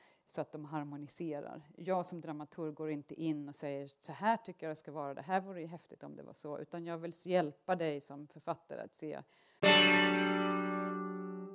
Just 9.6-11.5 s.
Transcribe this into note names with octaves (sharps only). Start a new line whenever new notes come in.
F#3 G3 D4 A4